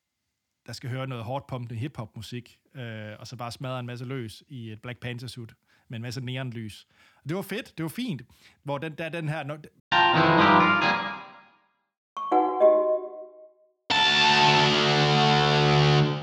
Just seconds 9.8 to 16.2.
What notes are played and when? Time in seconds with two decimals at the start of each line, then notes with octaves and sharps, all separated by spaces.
9.92 F4 G5 A5 A#5
10.13 F2 D#3 E3 G#3 D#4 E4
10.38 G2 F3 G#3 D#4 E4 G4
10.60 F4 A#4
10.82 G3 A#3 C4 G#4
12.17 C#6
12.32 D#4 F#4 B4 F#5 G#5
12.60 F#4 G4 D#5
13.90 D2 A5